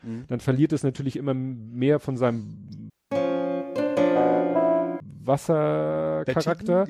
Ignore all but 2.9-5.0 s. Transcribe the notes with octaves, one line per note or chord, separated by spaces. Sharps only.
F3 C#4
D4 C5
F3 C#4 D4
B2
E4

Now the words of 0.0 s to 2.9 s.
Mhm. Dann verliert es natürlich immer mehr von seinem